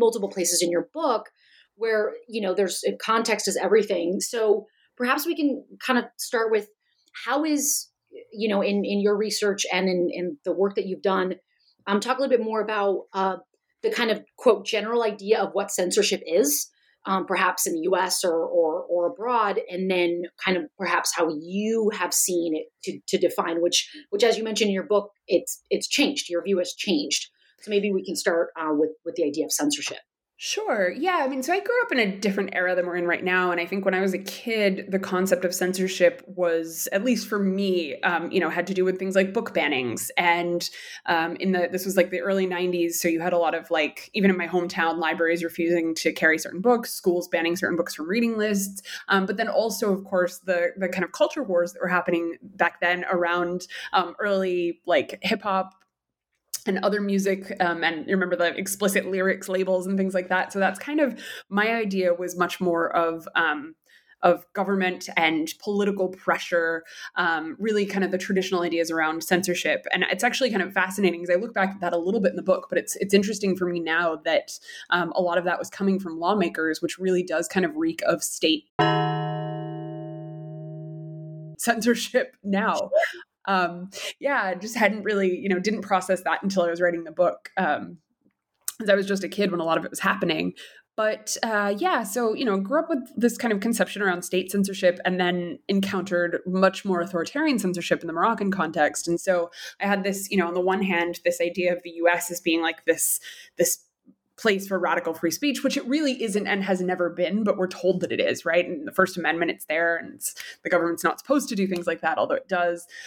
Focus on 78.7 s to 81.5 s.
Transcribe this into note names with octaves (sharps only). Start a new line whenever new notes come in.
D#3 E4 G4 D#5